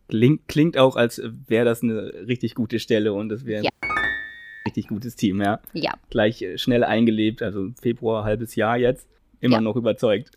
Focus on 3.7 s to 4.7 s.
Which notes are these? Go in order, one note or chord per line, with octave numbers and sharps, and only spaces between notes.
C#7
D#6
A6
A#6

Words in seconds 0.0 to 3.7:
Klingt, klingt auch, als wäre das eine richtig gute Stelle und das wäre ein ja.